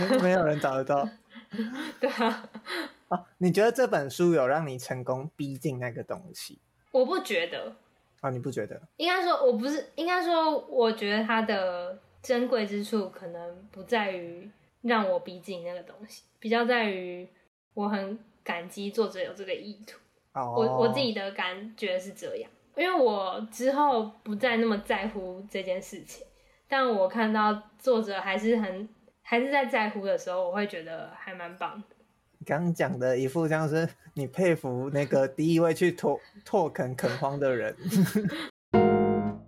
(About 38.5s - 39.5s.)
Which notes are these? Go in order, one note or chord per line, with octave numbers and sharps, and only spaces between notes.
A1 G#2 F#4 A#4 F5